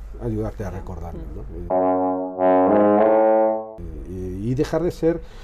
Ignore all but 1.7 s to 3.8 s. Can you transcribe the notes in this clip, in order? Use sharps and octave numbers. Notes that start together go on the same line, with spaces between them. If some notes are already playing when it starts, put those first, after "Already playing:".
Already playing: F#2
F#2
G#2
A2